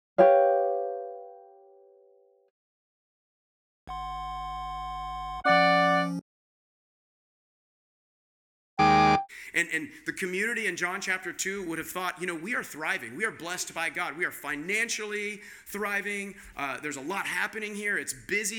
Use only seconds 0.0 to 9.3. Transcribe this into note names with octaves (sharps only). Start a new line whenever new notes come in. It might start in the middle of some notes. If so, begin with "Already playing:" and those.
G4 B4 C#5 F5
G#1 F#5 C6
F3 C#4 D5 F#5
D#2 G#3 G5 D6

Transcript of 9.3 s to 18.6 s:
And, and the community in John chapter 2 would have thought, you know, we are thriving. We are blessed by God. We are financially thriving. Uh, there's a lot happening here. It's busy.